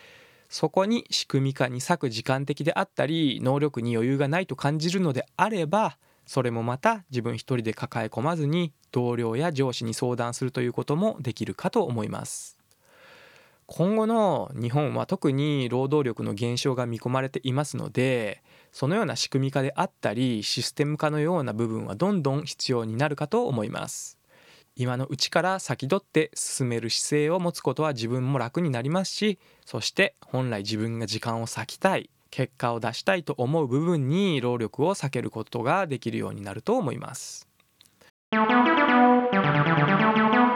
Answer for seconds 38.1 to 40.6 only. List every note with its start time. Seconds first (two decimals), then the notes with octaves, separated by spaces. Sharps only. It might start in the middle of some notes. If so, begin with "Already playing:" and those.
38.32 A3
38.49 B3
38.66 E4
38.77 D4
38.88 B3
39.33 G3
39.44 D3
39.54 D3
39.66 E3
39.77 D3
39.88 G3
39.99 A3
40.16 A3
40.33 B3